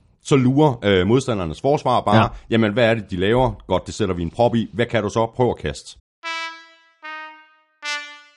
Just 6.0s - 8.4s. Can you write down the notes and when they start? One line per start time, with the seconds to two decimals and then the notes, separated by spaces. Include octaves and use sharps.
6.24 E4
7.04 D#4
7.83 D4